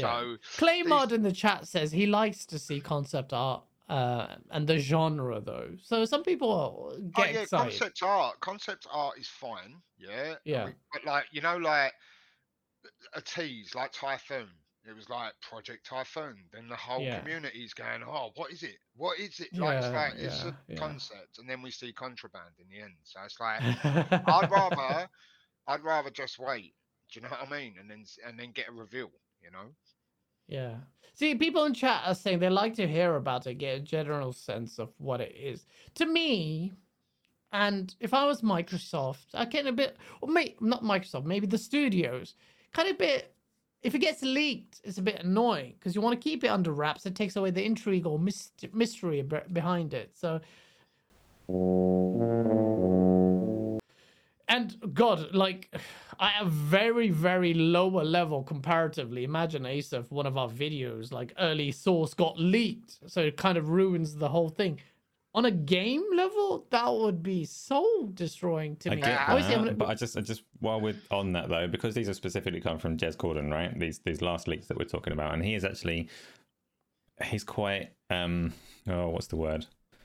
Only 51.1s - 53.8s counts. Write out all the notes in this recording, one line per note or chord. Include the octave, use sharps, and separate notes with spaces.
F#2
A#2
A2
F#2
A2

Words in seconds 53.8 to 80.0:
and God, like, I have very, very lower level comparatively. Imagine Asa if one of our videos, like early source, got leaked, so it kind of ruins the whole thing. On a game level, that would be so destroying to I me. get Obviously, I'm that, gonna- but I just, I just while we're on that though, because these are specifically come from Jez Corden, right? These these last leaks that we're talking about, and he is actually, he's quite, um, oh, what's the word?